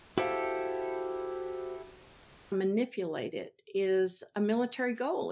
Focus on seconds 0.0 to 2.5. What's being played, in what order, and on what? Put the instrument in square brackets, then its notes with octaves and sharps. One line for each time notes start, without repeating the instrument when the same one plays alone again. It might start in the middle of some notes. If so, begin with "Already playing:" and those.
[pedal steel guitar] E4 G4 A4 [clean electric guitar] F#4 C5 F5